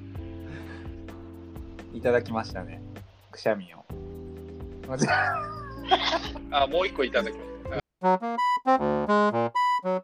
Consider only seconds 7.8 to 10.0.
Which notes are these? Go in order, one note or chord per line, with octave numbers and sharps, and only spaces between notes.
F#3
A#3
B5
C4
D2
G#3
A#2
B5
F#3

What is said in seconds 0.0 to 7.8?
いただきましたね。くしゃみを。まずあ、もう一個いただきます。